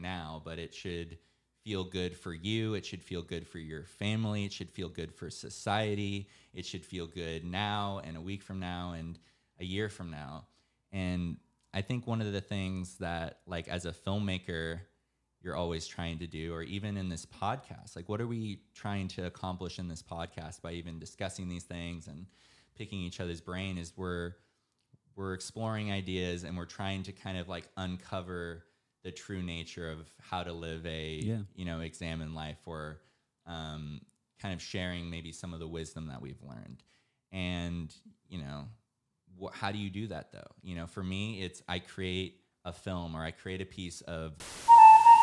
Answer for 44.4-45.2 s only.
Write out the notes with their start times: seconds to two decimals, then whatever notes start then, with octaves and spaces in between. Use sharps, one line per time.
44.68 A#5
44.77 A5
45.04 A#5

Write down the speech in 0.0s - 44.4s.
now, but it should feel good for you. It should feel good for your family. It should feel good for society. It should feel good now and a week from now and a year from now. And I think one of the things that, like, as a filmmaker, you're always trying to do, or even in this podcast, like, what are we trying to accomplish in this podcast by even discussing these things and picking each other's brain? Is we're we're exploring ideas and we're trying to kind of like uncover the true nature of how to live a Yeah. you know examine life or um, kind of sharing maybe some of the wisdom that we've learned and you know wh- how do you do that though? You know for me it's i create a film or i create a piece of